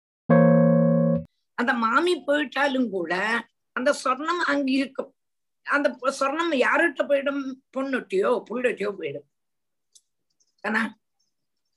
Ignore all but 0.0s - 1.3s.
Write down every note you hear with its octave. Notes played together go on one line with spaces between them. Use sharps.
E3 A#3 C5 C#5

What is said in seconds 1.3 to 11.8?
அந்த மாமி போயிட்டாலும் கூட அந்த சொர்ணம் அங்க இருக்கும் அந்த சொர்ணம் யார்கிட்ட போயிடும் பொண்ணுட்டியோ புள்ளட்டியோ போயிடும் ஆனா